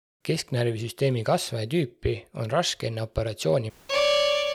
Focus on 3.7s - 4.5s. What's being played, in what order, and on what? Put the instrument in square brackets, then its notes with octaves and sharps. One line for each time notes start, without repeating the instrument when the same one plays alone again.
[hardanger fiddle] C#5 D5